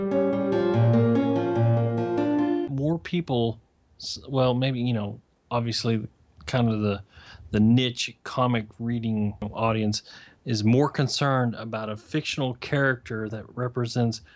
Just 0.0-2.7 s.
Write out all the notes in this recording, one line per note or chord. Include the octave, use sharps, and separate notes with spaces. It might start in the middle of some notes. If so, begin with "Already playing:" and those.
Already playing: G3
C#4
G3
F3
A#2
A#3
C#4
F3
A#2
A#3
F3
D4
F4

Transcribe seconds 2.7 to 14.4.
more people, well, maybe you know, obviously, kind of the the niche comic reading audience is more concerned about a fictional character that represents